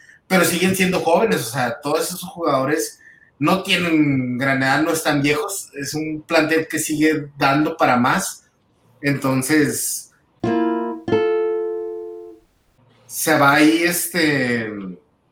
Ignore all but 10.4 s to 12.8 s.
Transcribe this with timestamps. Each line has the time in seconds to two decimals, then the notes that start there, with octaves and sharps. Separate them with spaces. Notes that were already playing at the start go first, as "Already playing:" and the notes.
10.44 A#3 E4 F4
11.08 F4 A4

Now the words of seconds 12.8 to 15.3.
se va ahí, este,